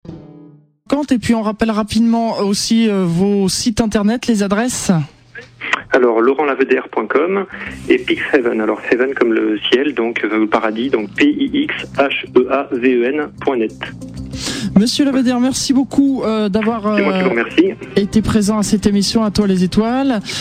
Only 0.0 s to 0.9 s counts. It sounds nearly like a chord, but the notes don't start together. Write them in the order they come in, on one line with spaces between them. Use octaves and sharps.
E3 D3 G#3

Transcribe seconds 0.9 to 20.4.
Et puis on rappelle rapidement aussi euh, vos sites internet, les adresses. Alors laurentlaveder.com et Pixheaven. Alors Heaven comme le ciel, donc le paradis, donc P Monsieur Laveder, merci beaucoup euh, d'avoir euh, été présent à cette émission à toi les étoiles.